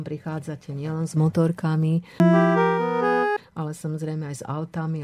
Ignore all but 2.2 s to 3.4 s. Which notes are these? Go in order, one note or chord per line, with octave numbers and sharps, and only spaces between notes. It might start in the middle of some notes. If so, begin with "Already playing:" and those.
Already playing: F3 E4
G4
A#4
B3
G#4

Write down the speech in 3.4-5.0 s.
ale samozrejme aj s autami,